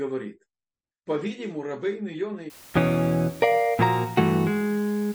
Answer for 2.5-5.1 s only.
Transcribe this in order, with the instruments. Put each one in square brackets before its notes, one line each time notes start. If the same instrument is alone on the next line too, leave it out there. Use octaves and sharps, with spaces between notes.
[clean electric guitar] E2 B2 E3 C#4
A#4 D5 F5
A#2 F3 A#3 F#4 A#4 A#5
G2 E3 A3 F#4
G#3